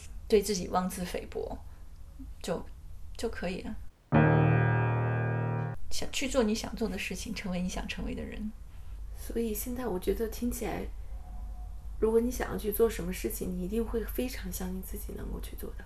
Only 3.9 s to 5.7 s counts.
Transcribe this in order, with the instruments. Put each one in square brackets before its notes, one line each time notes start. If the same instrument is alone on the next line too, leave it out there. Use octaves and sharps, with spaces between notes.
[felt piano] D#1 D#2